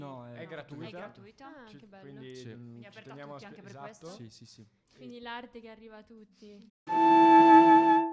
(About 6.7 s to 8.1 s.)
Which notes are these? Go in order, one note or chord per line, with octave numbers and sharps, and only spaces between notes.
E4 A5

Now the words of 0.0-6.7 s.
No, È gratuita. È gratuita? Ah, Ci- che bello. Quindi, Sì. mh, Quindi ci aperto a tutti a anche per questo? esatto. Sì, sì, sì. Quindi l'arte che arriva a tutti.